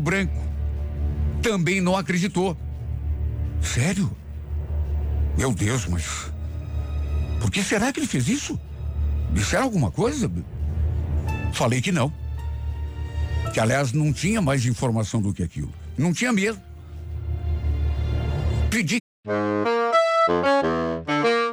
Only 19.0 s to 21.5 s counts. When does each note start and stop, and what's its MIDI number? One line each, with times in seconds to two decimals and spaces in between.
19.27 19.63 44
19.65 19.90 58
19.92 20.26 76
20.27 20.39 41
20.44 20.58 61
20.62 20.98 40
21.07 21.21 50
21.23 21.48 58